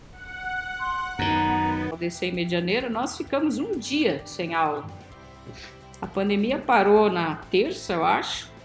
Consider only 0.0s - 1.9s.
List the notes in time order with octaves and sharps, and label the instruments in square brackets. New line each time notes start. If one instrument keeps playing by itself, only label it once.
[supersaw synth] F#5
[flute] C6
[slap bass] F#2 D#3 [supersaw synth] B3 [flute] A#5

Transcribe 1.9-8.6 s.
UDC em Medianeira, nós ficamos um dia sem aula. A pandemia parou na terça, eu acho.